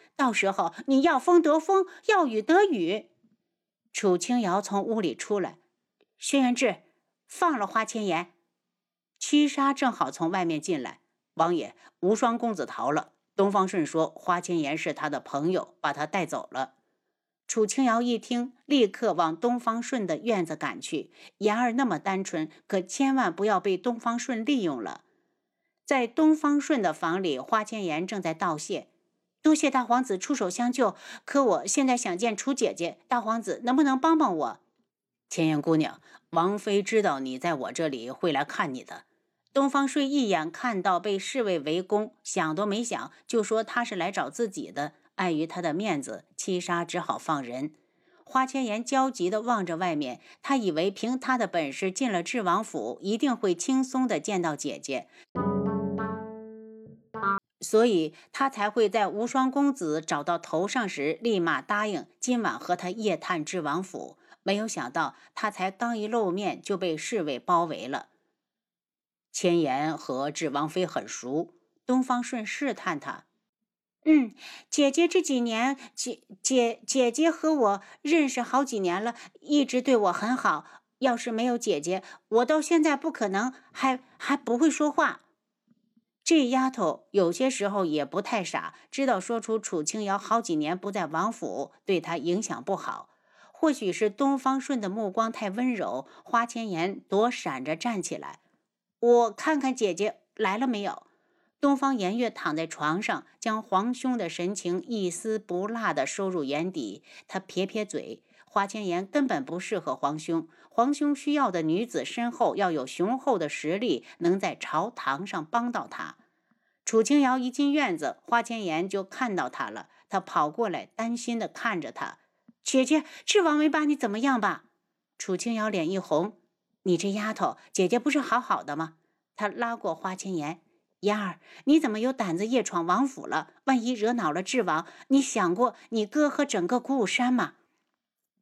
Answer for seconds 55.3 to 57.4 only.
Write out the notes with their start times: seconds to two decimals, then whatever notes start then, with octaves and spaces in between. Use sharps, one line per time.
55.35 F#2 C#3 G3 B3 C#4
55.66 A3
55.98 A3
57.14 A3
57.23 G3